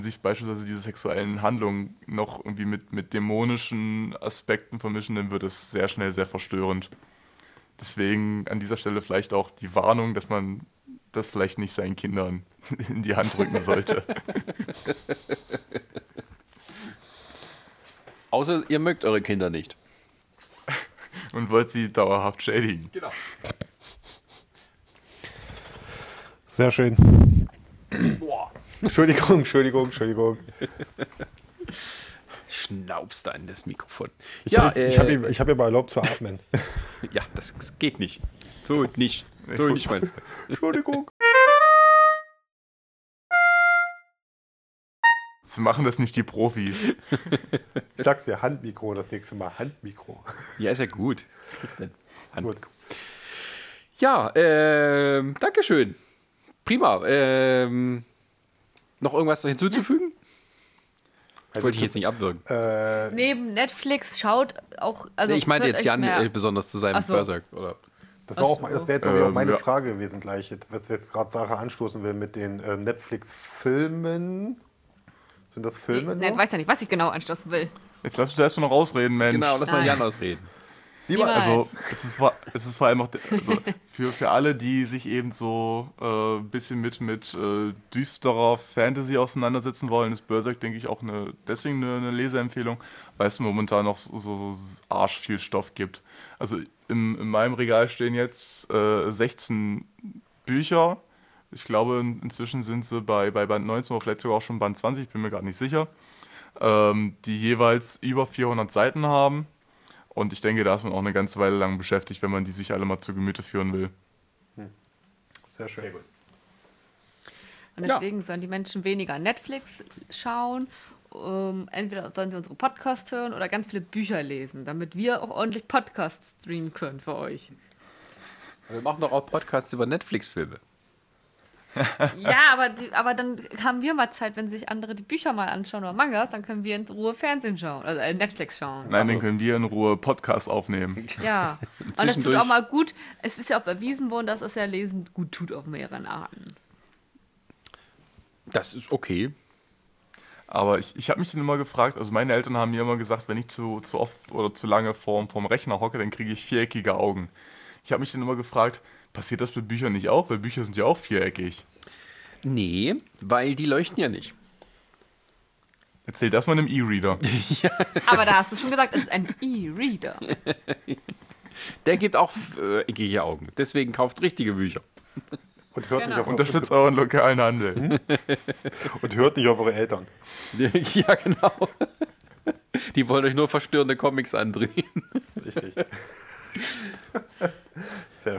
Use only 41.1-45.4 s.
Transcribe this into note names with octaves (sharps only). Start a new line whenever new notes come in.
A#4
C5
D5
D#5
F5
A#5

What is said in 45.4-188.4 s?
Sie machen das nicht die Profis. Ich sag's dir, Handmikro das nächste Mal. Handmikro. Ja, ist ja gut. Handmikro. Ja, ähm, Dankeschön. Prima. Ähm, noch irgendwas hinzuzufügen? Also, Wollte ich jetzt nicht abwürgen. Äh, Neben Netflix schaut auch. Also Nee, ich meine jetzt Jan äh, besonders zu seinem so. Berserk. Oder? Das war auch, das wäre jetzt ich, auch Ähm, meine ja. Frage gewesen gleich, was jetzt gerade Sarah anstoßen will mit den äh, Netflix-Filmen. Sind das Filme? Nein, weiß ja nicht, was ich genau anstoßen will. Jetzt lass mich da erstmal noch rausreden, Mensch. Genau, lass mal Nein. Jan ausreden. Lieber, Niemals. also, es ist, vor- es ist vor allem auch also für, für alle, die sich eben so äh, ein bisschen mit, mit äh, düsterer Fantasy auseinandersetzen wollen, ist Berserk, denke ich, auch eine, deswegen eine, eine Leseempfehlung, weil es momentan noch so, so, so arsch viel Stoff gibt. Also in, in meinem Regal stehen jetzt äh, 16 Bücher. Ich glaube, in- inzwischen sind sie bei, bei Band 19 oder vielleicht sogar auch schon Band 20, ich bin mir gerade nicht sicher, ähm, die jeweils über 400 Seiten haben. Und ich denke, da ist man auch eine ganze Weile lang beschäftigt, wenn man die sich alle mal zu Gemüte führen will. sehr schön. Und Ja. deswegen sollen die Menschen weniger Netflix schauen. Ähm, entweder sollen sie unsere Podcasts hören oder ganz viele Bücher lesen, damit wir auch ordentlich Podcasts streamen können für euch. Wir machen doch auch Podcasts über Netflix-Filme. Ja, aber, die, aber dann haben wir mal Zeit, wenn sich andere die Bücher mal anschauen oder Mangas, dann können wir in Ruhe Fernsehen schauen, also äh, Netflix schauen. Nein, dann können wir in Ruhe Podcasts aufnehmen. Ja, und es tut auch mal gut, es ist ja auch erwiesen worden, dass es ja Lesen gut tut auf mehreren Arten. Das ist okay. Aber ich, ich habe mich dann immer gefragt, also meine Eltern haben mir immer gesagt, wenn ich zu, zu oft oder zu lange vorm, vorm Rechner hocke, dann kriege ich viereckige Augen. Ich habe mich dann immer gefragt, passiert das mit Büchern nicht auch? Weil Bücher sind ja auch viereckig. Nee, weil die leuchten ja nicht. Erzähl das mal einem E-Reader. Aber da hast du schon gesagt, es ist ein E-Reader. Der gibt auch äh, eckige Augen. Deswegen kauft richtige Bücher. Und hört, Genau. nicht auf, Unterstützt euren lokalen Handel. und hört nicht auf eure Eltern. ja, genau. Die wollen euch nur verstörende Comics andrehen. Richtig. Sehr